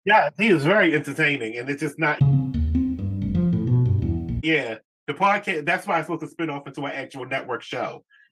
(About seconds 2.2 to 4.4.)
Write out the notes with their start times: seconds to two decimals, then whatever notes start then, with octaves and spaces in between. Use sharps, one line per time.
2.21 C#3
2.33 C4
2.54 D#2
2.75 C4
2.99 G2
3.22 F1
3.35 F3
3.53 A2
3.67 B2
3.85 G2
4.02 E2
4.28 A#1